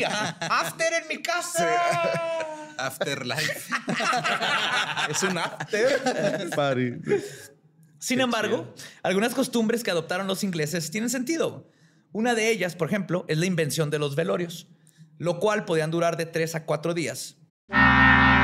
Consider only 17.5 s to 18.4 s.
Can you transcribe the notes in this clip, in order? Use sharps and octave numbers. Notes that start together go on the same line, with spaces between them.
D2 C3 G3 C4